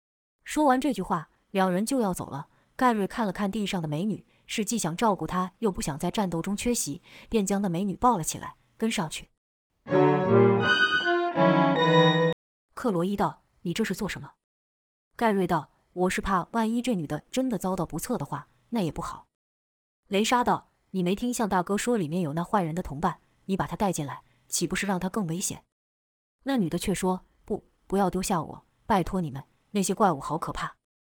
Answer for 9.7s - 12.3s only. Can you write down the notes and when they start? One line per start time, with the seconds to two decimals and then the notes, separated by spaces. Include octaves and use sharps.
9.88 D3 F#3 C#5
10.27 A#2 G3
10.61 D#6 F#6 G6
11.03 F4
11.36 D#3 F3 F#3 C#4 E4
11.77 D#3 E3 B4 A#6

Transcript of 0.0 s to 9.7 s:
说完这句话，两人就要走了。盖瑞看了看地上的美女，是既想照顾她，又不想在战斗中缺席，便将那美女抱了起来，跟上去。